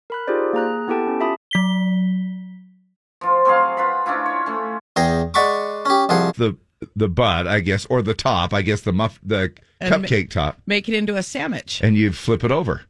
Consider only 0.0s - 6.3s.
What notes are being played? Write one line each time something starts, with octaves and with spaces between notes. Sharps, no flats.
A#4 B5 F#6
D#4 F4 G4 G#4 C5 D5
A#3 G#4 A#5 F#6
B3 E4 G4 A4 G5 A5
C#4
F4 G4 E5 A5 B5 D#6
F#3 B6 G7
F3 F4
F#3 C4 G#4 F5
F4 B4 F#5 B5
C#4 D4 E4 F4
C#5
A3 C#4
E2 G#4 G5 A#5
G#3 D5 F#5 B5 C#6 D6
C#4 G4
C2 F3 G#4 F#5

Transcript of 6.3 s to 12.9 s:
the the butt, I guess, or the top. I guess the muff, the And ma- cupcake top. Make it into a sandwich. and you flip it over.